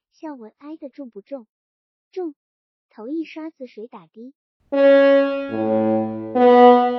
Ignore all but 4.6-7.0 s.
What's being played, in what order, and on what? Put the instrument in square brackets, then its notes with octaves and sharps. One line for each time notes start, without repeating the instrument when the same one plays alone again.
[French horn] C#4
A2
B3